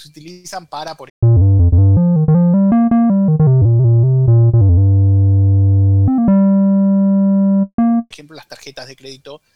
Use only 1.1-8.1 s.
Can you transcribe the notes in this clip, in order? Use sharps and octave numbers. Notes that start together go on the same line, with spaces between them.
A#2
F2
G2
F2
F2
G2
F3
D#3
D#3
F3
G3
A#3
A#3
G3
D#3
D#3
C3
G2
A#2
C3
A#2
C3
A#2
A#2
G2
F2
G2
C4
A#3
G3
A#3